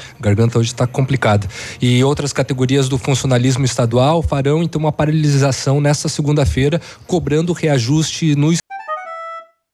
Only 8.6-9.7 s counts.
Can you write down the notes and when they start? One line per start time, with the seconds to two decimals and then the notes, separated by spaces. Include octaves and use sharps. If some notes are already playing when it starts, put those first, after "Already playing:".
8.71 G5
8.79 A5
8.88 D#5
8.97 F#5
9.06 E5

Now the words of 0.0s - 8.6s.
a garganta hoje está complicada. E outras categorias do funcionalismo estadual farão então uma paralisação nesta segunda-feira, cobrando reajuste nos